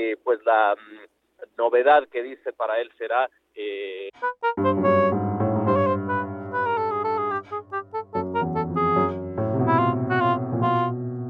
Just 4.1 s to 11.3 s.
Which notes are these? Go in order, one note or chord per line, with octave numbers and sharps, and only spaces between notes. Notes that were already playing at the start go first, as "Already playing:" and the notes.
B4
A#4
G2
C5
F#2
G2 C#5
G#2
A2
G#2
G2 C5
C#5
C5
B4
B4
A#4
A4
G#4
A4
G#4
G4
G#4
G4
A4
F#2 A4
A#4
E2
A4
F2
G#4
F#2
A2
C3
B2
E4
F4
F#4
F4
A#2
B2 F4